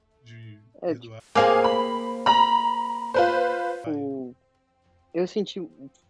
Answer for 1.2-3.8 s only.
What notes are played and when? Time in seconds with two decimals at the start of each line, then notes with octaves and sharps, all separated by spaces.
1.35 A#3 C4 G#4 F5 G#5 D6
1.64 B5
2.26 A#5 B5
3.14 F4 B4 C5